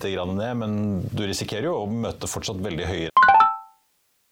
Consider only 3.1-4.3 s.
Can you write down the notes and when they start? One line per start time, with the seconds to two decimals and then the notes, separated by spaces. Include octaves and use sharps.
3.17 C6
3.23 F#6
3.28 G5
3.34 A5
3.40 E6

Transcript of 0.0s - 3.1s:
grann ned, men du risikerer jo å møte fortsatt veldig høye